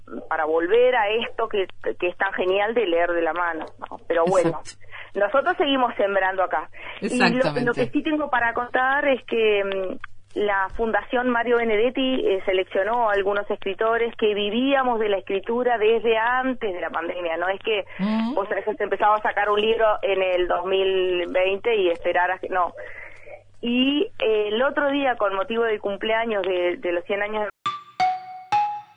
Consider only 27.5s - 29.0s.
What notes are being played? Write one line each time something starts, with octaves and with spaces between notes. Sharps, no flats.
D6
F#5
G#5